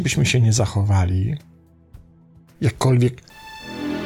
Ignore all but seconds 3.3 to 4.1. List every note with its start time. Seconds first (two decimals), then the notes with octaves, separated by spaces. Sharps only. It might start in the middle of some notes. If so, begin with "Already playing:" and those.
Already playing: A5
3.58 E2 B2 G#3 D4